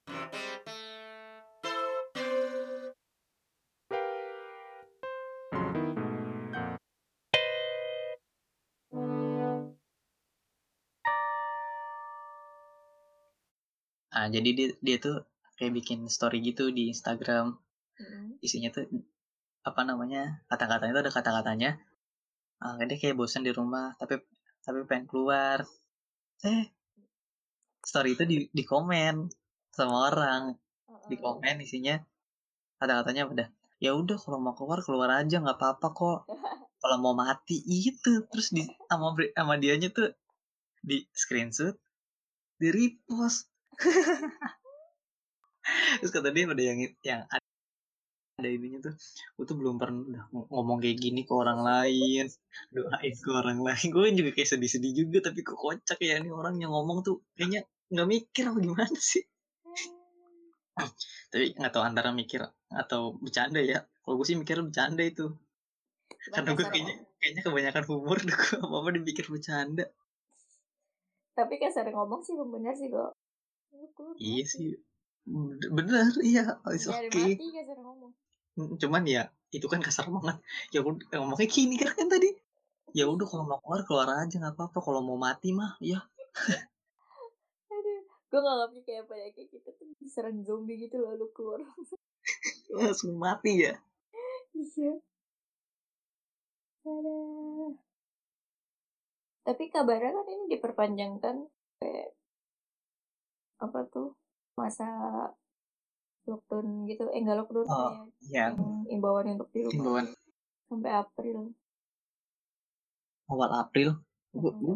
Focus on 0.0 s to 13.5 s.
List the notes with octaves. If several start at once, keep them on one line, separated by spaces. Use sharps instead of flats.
F#2 C3 E3
G3 G#3 C4
A3
E4 A4 C5
B3 C5 D5
G4 A#4 B4 F5 G5
C5
A1 F2 C#3 F#3 C6
D#3 B3 E4
G#2 B2 A3
F2 A#2 F#5 G6
B4 C5 D#5
D3 B3
D5 A#5